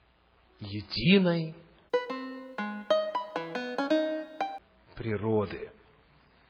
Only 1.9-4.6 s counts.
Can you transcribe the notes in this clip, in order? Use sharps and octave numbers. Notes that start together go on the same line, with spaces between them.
B4
C4
G#3
D#5
B5
E3
B3
C#4
D#4
G5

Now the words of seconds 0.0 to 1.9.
единой